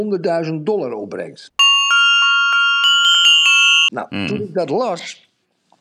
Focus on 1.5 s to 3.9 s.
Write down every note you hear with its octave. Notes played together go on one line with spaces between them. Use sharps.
C#6 F7
F6
C#6
F6
C#6 F#7
G7
F6
F7
C#6 E7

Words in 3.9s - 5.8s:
Nou, Mm. toen ik dat las,